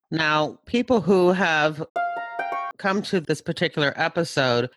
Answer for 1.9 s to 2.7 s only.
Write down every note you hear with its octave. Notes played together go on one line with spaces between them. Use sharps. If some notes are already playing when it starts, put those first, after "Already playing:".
F5
A#5
G5
C#6